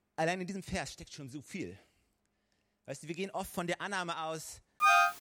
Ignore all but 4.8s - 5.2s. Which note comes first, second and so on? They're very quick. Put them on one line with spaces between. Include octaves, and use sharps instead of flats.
D#6 G5 F5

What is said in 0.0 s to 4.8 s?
allein in diesem Vers steckt schon so viel. Weißt du, wir gehen oft von der Annahme aus,